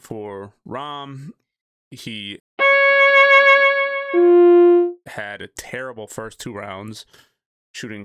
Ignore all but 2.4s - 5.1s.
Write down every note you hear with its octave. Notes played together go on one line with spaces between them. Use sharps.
C#5
F4